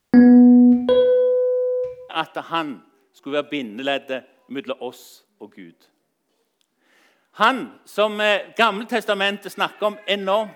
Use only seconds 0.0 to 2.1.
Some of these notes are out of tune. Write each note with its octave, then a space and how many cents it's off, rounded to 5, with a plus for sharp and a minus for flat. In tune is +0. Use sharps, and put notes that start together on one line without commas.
B3 -10
B4 +25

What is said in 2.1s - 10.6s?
at han skulle være bindeleddet mellom oss og Gud. Han som eh, Gammeltestamentet snakker om enormt